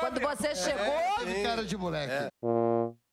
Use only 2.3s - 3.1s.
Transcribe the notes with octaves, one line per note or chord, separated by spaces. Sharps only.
A#2